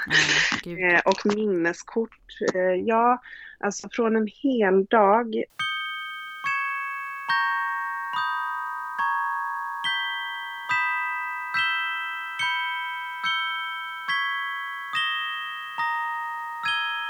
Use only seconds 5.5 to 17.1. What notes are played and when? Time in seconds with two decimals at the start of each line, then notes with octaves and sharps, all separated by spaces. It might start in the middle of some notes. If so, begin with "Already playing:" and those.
5.59 D#6 G6 C#7 G7
6.44 C#6 G#6 C#7 E7
7.29 A#5 C#6 G6 A#6
8.13 B5 D#6 G6
8.99 A#5 C#6 G#6
9.84 G6 B6 G7
10.69 B5 D#6 G6 B6 E7
11.54 E6 G6 B6 E7 G7
12.39 B5 G6 C#7 G7
13.24 E6 G6 C#7 G7
14.08 C#6 G#6 B6 G7
14.93 D#6 A#6 E7 G7
15.78 A#5 D#6 A#6
16.63 E6 G#6 D#7 G7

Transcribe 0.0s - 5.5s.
Gud. Eh, och minneskort, eh, ja, alltså från en hel dag